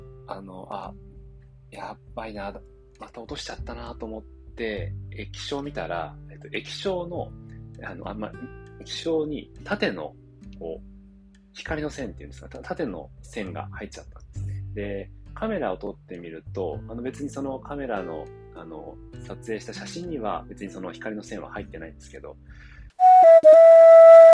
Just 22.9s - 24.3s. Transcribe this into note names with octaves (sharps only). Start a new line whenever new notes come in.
F#5
E5
D#5
E5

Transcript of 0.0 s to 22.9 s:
あの、あ、やばいな、また落としちゃったなと思って、液晶見たら、えっと、液晶の、あの、あんま、液晶に縦の、こう、光の線っていうんですか、縦の線が入っちゃったんですね。で、カメラを撮ってみると、あの別にそのカメラのあの撮影した写真には別にその光の線は入ってないんですけど、